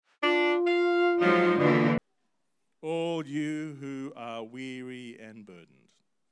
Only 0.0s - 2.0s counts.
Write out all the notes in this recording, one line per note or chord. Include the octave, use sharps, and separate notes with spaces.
D4 F4
F5
F3 F#3 G#3 D#4
B2 D3 E3 A#3